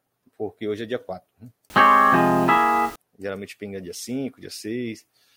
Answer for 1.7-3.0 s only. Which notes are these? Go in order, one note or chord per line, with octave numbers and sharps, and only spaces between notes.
G#3 C4 G4 C#5
C3 F3 G#3
A#3 E4 G#4 E5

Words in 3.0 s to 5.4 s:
Geralmente pinga dia 5, dia 6.